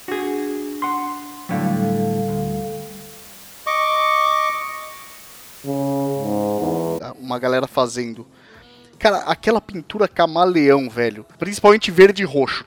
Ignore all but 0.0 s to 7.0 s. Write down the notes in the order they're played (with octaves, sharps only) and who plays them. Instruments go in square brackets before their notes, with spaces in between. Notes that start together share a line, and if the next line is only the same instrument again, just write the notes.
[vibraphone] D4 [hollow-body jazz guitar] F#4 G#4
[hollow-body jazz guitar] F#5 C6
[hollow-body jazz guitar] A2 D3 F#3 [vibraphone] G3 A4 F5
[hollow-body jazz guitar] D2
[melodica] D#5 C#6 D6
[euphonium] C#3
G#2
E2